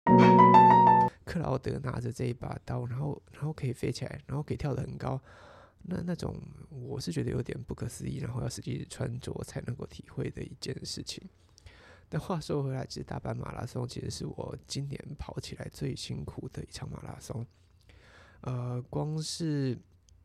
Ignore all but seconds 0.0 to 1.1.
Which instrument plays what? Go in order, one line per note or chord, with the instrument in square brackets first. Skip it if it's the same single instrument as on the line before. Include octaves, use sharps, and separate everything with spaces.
[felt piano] B2 F#3 A#3 [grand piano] A#5
[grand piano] A#5
B5
A5
A#5
A5